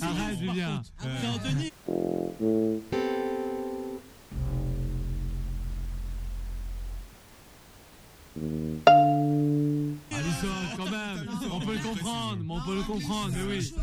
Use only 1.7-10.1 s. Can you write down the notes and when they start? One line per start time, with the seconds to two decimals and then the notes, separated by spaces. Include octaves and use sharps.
1.87 F1
2.41 A2
2.92 B3 C4 G4 A4
4.31 F1 B1
8.35 D#2
8.87 D3 F5